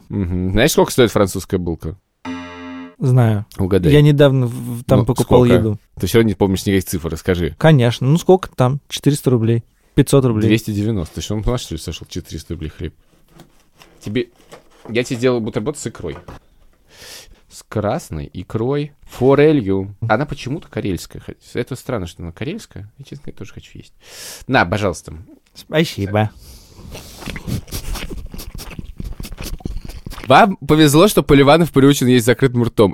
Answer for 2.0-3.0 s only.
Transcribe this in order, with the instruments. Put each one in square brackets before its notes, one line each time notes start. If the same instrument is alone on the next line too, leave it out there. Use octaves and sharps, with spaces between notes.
[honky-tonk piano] F2